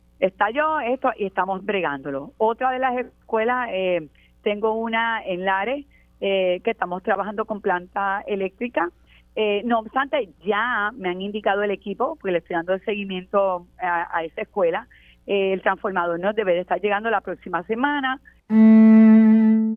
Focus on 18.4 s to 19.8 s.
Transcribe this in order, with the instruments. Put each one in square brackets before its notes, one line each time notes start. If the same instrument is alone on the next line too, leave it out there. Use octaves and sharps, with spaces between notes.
[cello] A3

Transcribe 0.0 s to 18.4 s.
estalló esto y estamos bregándolo. Otra de las escuelas, eh, tengo una en Lares, eh, que estamos trabajando con planta eléctrica. Eh, no obstante, ya me han indicado el equipo, porque le estoy dando el seguimiento a, esa escuela, el transformador no debe de estar llegando la próxima semana.